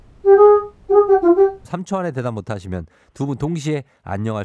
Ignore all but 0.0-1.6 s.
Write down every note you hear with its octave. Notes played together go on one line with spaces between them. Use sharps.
G4
G#4
G4
G#4
G4
F4
G4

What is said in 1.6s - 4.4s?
3초 안에 대답 못 하시면 두분 동시에 안녕할